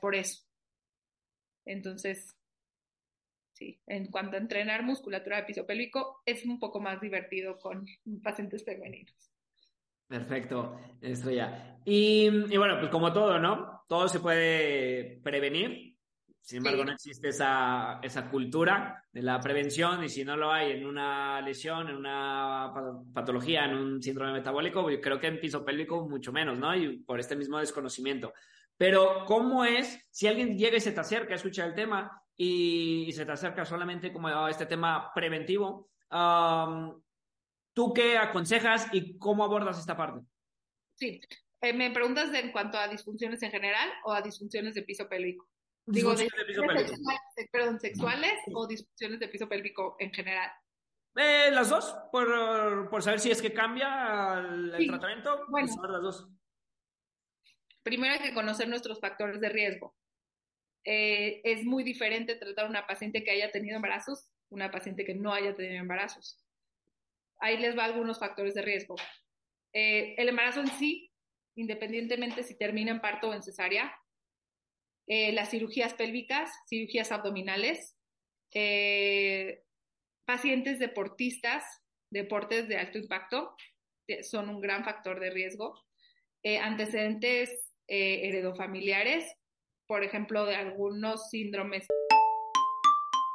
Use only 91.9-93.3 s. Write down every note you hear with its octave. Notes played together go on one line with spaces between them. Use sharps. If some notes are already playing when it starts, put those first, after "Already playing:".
Already playing: A4 D5
A5
C6
D6
C6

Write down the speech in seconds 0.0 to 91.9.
por eso. Entonces, sí, en cuanto a entrenar musculatura de piso es un poco más divertido con pacientes femeninos. Perfecto, Estrella. Y, bueno, pues como todo, ¿no? Todo se puede prevenir. Sin embargo, no existe esa, esa cultura de la prevención y si no lo hay en una lesión, en una patología, en un síndrome metabólico, yo creo que en piso pélvico mucho menos, ¿no? Y por este mismo desconocimiento. Pero, ¿cómo es si alguien llega y se te acerca a escuchar el tema y, se te acerca solamente como a este tema preventivo? ¿Tú qué aconsejas y cómo abordas esta parte? Sí, eh, ¿me preguntas en cuanto a disfunciones en general o a disfunciones de piso pélvico? Digo, de, piso pélvico. perdón, ¿sexuales o disfunciones de piso pélvico en general? Eh, las dos, por, por, saber si es que cambia el, tratamiento. Bueno, las dos. Primero hay que conocer nuestros factores de riesgo. Eh, es muy diferente tratar a una paciente que haya tenido embarazos, una paciente que no haya tenido embarazos ahí les va algunos factores de riesgo. Eh, el embarazo en sí, independientemente si termina en parto o en cesárea, eh, las cirugías pélvicas, cirugías abdominales, eh, pacientes deportistas, deportes de alto impacto, son un gran factor de riesgo, antecedentes heredofamiliares, por ejemplo, de algunos síndromes